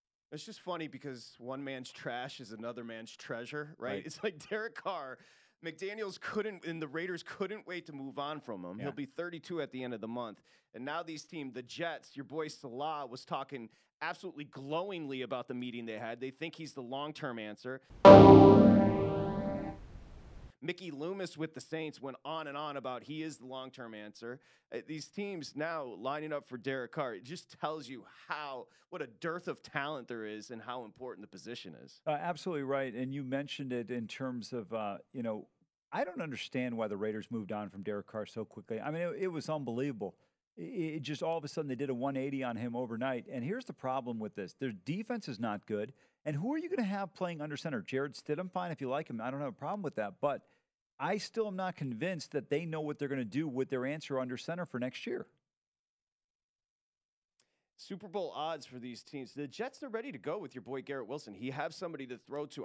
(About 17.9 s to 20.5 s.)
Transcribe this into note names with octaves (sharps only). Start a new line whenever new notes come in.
A1 D#2 G#2 G3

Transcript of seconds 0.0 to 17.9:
It's just funny because one man's trash is another man's treasure, right? right. It's like Derek Carr. McDaniels couldn't, and the Raiders couldn't wait to move on from him. Yeah. He'll be 32 at the end of the month. And now these team, the Jets, your boy Saleh was talking absolutely glowingly about the meeting they had. They think he's the long term answer.